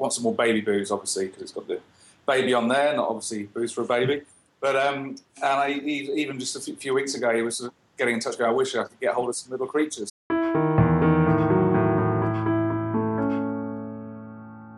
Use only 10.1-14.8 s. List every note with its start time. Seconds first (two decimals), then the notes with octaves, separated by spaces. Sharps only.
10.30 E4
10.55 D#3
10.78 E2
11.02 D#3
11.26 A2
11.50 F#3
11.74 A2
11.98 A2
12.22 E4
12.46 E4
12.70 E4
12.94 A3
13.18 C#4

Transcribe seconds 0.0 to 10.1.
want some more baby booze, obviously, because it's got the baby on there, not obviously booze for a baby. But um, and I, even just a few weeks ago, he was sort of getting in touch going, I wish I could get hold of some little creatures.